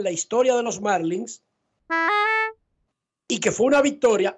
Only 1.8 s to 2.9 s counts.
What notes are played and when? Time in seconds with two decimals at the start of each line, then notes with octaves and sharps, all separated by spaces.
1.91 E4
2.09 G#4
2.26 A4